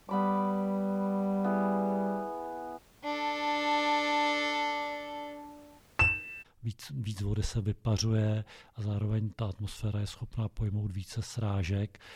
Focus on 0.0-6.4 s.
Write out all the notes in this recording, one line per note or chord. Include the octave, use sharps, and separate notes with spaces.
G3 B3 B5 D6
B3 E4 G#4
D4 A4
E7